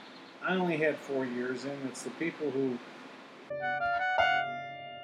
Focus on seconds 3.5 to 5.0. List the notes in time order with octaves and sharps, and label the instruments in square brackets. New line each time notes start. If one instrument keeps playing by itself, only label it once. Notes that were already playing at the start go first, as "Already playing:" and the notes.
Already playing: [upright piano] D5
[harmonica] F#5
F5
F#5
[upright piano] F5 [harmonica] F#5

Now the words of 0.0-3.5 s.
I only had four years in. It's the people who